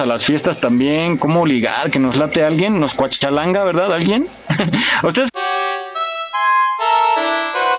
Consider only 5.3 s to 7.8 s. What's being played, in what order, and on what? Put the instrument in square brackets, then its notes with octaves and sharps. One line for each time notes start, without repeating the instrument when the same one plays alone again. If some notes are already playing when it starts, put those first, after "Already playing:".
[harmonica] F#4 G4 C#5
E5
G#5 C6
A4 A#4 E5
D4 E4
F#4 B4 C5